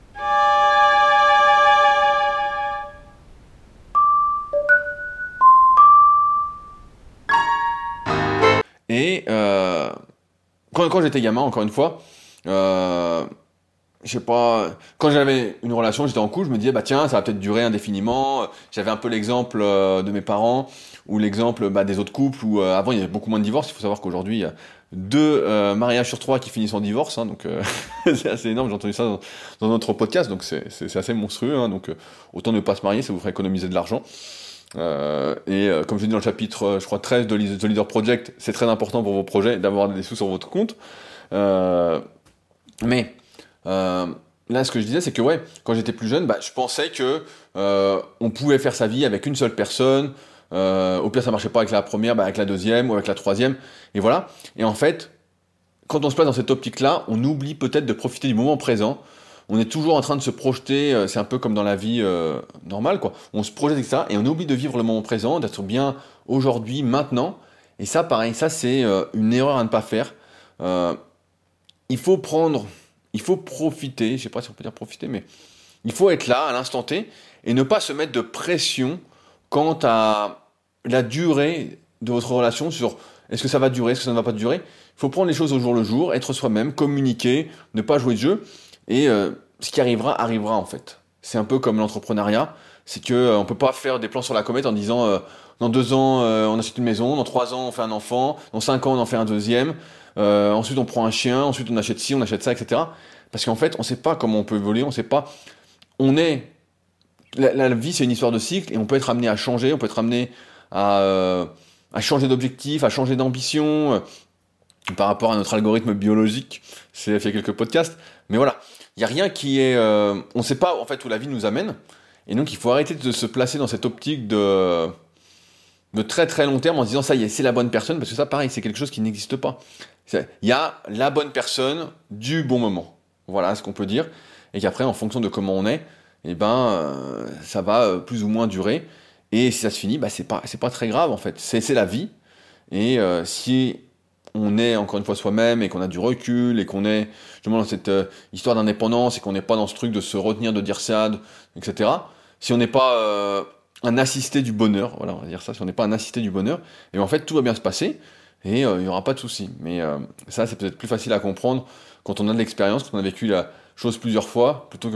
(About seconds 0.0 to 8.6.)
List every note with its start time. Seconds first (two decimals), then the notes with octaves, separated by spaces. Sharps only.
0.20 D5 G#5
3.95 D6
4.53 D5
4.69 F#6
5.41 C6
5.77 D6
7.29 A#5 C#6 G#6
8.06 G#1 D#2 D#6
8.42 G#1 A4 C5 C7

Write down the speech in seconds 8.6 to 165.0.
et euh, quand, quand j'étais gamin, encore une fois, euh, je sais pas, quand j'avais une relation, j'étais en couple, je me disais, bah tiens, ça va peut-être durer indéfiniment. J'avais un peu l'exemple euh, de mes parents ou l'exemple bah, des autres couples où euh, avant il y avait beaucoup moins de divorces. Il faut savoir qu'aujourd'hui, il y a deux euh, mariages sur trois qui finissent en divorce, hein, donc c'est assez énorme. J'ai entendu ça dans, notre podcast, donc c'est assez monstrueux. Hein, donc autant ne pas se marier, ça vous ferait économiser de l'argent. et comme je dis dans le chapitre, je crois 13 de The Leader Project, c'est très important pour vos projets d'avoir des sous sur votre compte. mais euh, là, ce que je disais, c'est que ouais, quand j'étais plus jeune, bah, je pensais que euh, on pouvait faire sa vie avec une seule personne. Euh, au pire, ça marchait pas avec la première, bah, avec la deuxième ou avec la troisième, et voilà. Et en fait, quand on se place dans cette optique-là, on oublie peut-être de profiter du moment présent. On est toujours en train de se projeter, c'est un peu comme dans la vie normale, quoi. On se projette, etc. Et on oublie de vivre le moment présent, d'être bien aujourd'hui, maintenant. Et ça, pareil, ça, c'est une erreur à ne pas faire. il faut prendre il faut profiter, je sais pas si on peut dire profiter, mais il faut être là à l'instant T et ne pas se mettre de pression quant à la durée de votre relation sur est-ce que ça va durer, est-ce que ça ne va pas durer. Il faut prendre les choses au jour le jour, être soi-même, communiquer, ne pas jouer de jeu et euh, ce qui arrivera arrivera en fait. C'est un peu comme l'entrepreneuriat, c'est que euh, on peut pas faire des plans sur la comète en disant euh, dans deux ans on achète une maison, dans trois ans on fait un enfant, dans cinq ans on en fait un deuxième. Euh, ensuite, on prend un chien. Ensuite, on achète ci, on achète ça, etc. Parce qu'en fait, on ne sait pas comment on peut évoluer. On sait pas. On est. La, vie, c'est une histoire de cycle et on peut être amené à changer. On peut être amené à, euh, changer d'objectif, à changer d'ambition euh, par rapport à notre algorithme biologique. C'est fait quelques podcasts. Mais voilà, il y a rien qui est. on ne sait pas en fait où la vie nous amène. Et donc, il faut arrêter de se placer dans cette optique de de très très long terme en disant ça y est, c'est la bonne personne, parce que ça, pareil, c'est quelque chose qui n'existe pas. Il y a la bonne personne du bon moment. Voilà ce qu'on peut dire. Et qu'après, en fonction de comment on est, eh ben, euh, ça va euh, plus ou moins durer. Et si ça se finit, bah, c'est pas, c'est pas très grave en fait. C'est, la vie. Et si on est encore une fois soi-même et qu'on a du recul et qu'on est justement dans cette histoire d'indépendance et qu'on n'est pas dans ce truc de se retenir de dire ça, etc. Si on n'est pas un assisté du bonheur, voilà, on va dire ça, si on n'est pas un assisté du bonheur, et en fait tout va bien se passer et il n'y aura pas de souci. Mais ça, c'est peut-être plus facile à comprendre quand on a de l'expérience, quand on a vécu la chose plusieurs fois, plutôt que